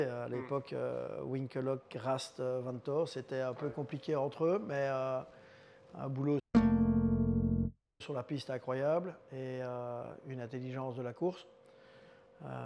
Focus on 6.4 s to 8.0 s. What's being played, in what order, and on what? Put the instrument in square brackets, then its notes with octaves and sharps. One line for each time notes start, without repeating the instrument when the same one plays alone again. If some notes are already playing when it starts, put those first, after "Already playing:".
[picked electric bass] F1 A3 A#3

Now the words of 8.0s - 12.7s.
sur la piste incroyable et une intelligence de la course.